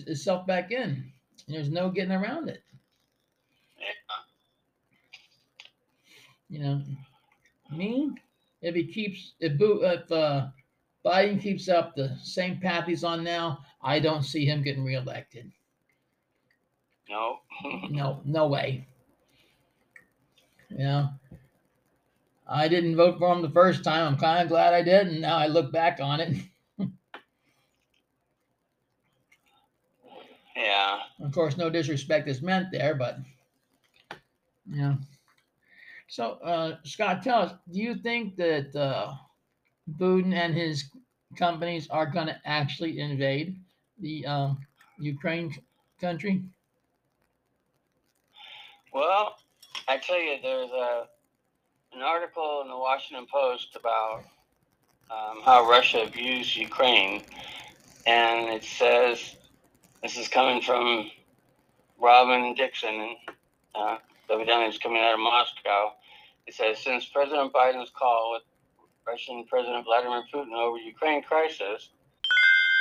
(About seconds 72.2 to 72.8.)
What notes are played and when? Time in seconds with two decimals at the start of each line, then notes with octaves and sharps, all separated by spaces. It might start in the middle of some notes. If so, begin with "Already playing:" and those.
72.24 G7
72.31 F#6
72.37 C7
72.43 G6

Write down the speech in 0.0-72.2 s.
his self back in. There's no getting around it. You know, me if he keeps if if uh, Biden keeps up the same path he's on now, I don't see him getting reelected. No. no, no way. You know, I didn't vote for him the first time. I'm kind of glad I did, and now I look back on it. yeah. Of course, no disrespect is meant there, but yeah. So, uh, Scott, tell us, do you think that uh, Putin and his companies are going to actually invade the um, Ukraine country? Well, I tell you, there's a an article in the Washington Post about um, how Russia abused Ukraine, and it says this is coming from Robyn Dixon, and uh, evidently it's coming out of Moscow. It says since President Biden's call with Russian President Vladimir Putin over Ukraine crisis,